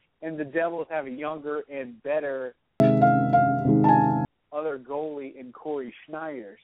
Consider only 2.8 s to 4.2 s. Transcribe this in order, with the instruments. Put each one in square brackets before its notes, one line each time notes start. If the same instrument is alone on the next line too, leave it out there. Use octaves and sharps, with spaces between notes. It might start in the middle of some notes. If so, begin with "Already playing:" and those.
Already playing: [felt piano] C3 D#3 G#3 E5
F5
F5
C3 D#3 G#3
A5
G#5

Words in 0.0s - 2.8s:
and the Devils have a younger and better